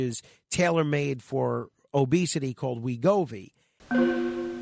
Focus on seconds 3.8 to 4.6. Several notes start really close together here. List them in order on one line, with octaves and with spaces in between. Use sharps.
B3 C5 F4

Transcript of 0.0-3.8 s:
is tailor made for obesity called Wegovy.